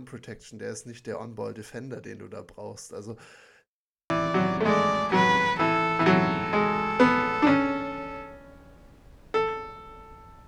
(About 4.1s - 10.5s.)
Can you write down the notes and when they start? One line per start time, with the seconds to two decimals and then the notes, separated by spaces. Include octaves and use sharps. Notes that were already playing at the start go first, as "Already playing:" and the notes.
Already playing: E3 D5
4.34 F#3
4.60 A3
4.65 G#3 D5
5.12 F#3 B4
5.59 E3 A4
5.99 E3
6.06 F#3 A4
6.53 G#3
7.00 B3
7.42 D4
7.47 C#4
9.34 A4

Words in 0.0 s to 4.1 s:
Protection, der ist nicht der On-Ball Defender, den du da brauchst. Also